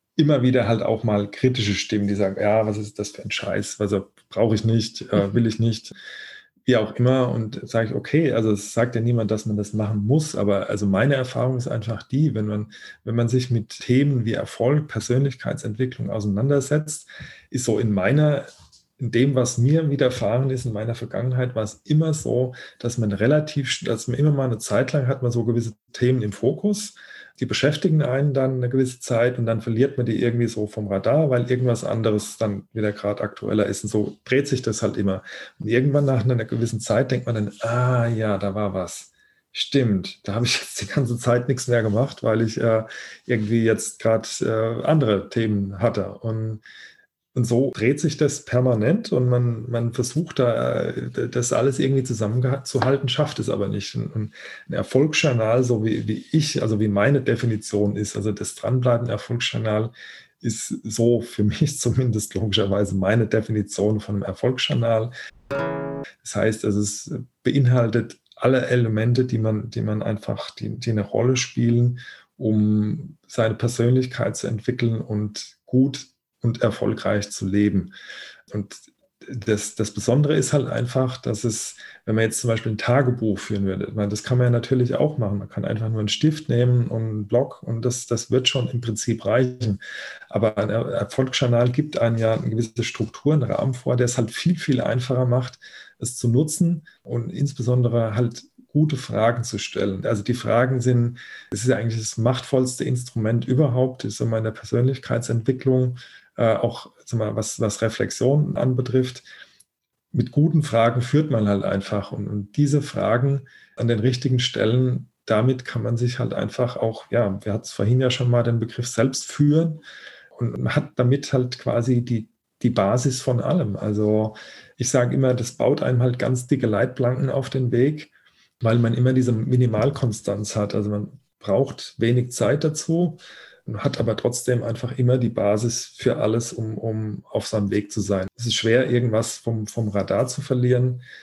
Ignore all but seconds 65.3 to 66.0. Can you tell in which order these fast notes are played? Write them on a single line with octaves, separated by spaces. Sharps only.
C#3 A#3 E3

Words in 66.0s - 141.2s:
Das heißt, also es beinhaltet alle Elemente, die man, die man einfach, die, die eine Rolle spielen, um seine Persönlichkeit zu entwickeln und gut und erfolgreich zu leben. Und das, das Besondere ist halt einfach, dass es, wenn man jetzt zum Beispiel ein Tagebuch führen würde, meine, das kann man ja natürlich auch machen. Man kann einfach nur einen Stift nehmen und einen Block und das, das wird schon im Prinzip reichen. Aber ein Erfolgsjournal gibt einem ja eine gewisse Struktur, einen Rahmen vor, der es halt viel, viel einfacher macht, es zu nutzen und insbesondere halt gute Fragen zu stellen. Also die Fragen sind, es ist ja eigentlich das machtvollste Instrument überhaupt, ist so meine Persönlichkeitsentwicklung, äh, auch mal, was, was Reflexion anbetrifft. Mit guten Fragen führt man halt einfach und, und diese Fragen an den richtigen Stellen, damit kann man sich halt einfach auch, ja, wir hatten vorhin ja schon mal den Begriff selbst führen und man hat damit halt quasi die, die Basis von allem. Also ich sage immer, das baut einem halt ganz dicke Leitplanken auf den Weg, weil man immer diese Minimalkonstanz hat. Also man braucht wenig Zeit dazu hat aber trotzdem einfach immer die Basis für alles, um, um auf seinem Weg zu sein. Es ist schwer, irgendwas vom, vom Radar zu verlieren.